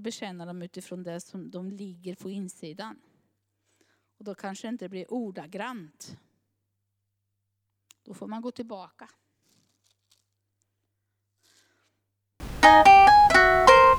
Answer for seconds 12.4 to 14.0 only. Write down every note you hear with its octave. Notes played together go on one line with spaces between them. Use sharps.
D#4 D#5 G#5
G4
G#5
F#4 E5
A#4 C5 C6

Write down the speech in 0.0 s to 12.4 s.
bekänna dem utifrån det som de ligger på insidan. Och då kanske det inte blir ordagrant. Då får man gå tillbaka.